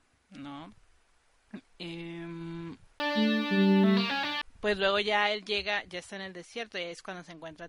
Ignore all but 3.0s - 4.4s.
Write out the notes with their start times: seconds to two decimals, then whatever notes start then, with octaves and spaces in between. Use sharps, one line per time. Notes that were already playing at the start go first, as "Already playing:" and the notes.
Already playing: D4
3.16 A3
3.51 G3
3.84 A3
3.97 A#3
4.10 C#4
4.23 D4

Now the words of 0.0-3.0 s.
¿no? Em,